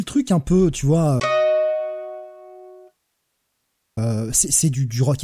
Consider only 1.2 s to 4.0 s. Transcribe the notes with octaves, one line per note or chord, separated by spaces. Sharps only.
F#4 D#5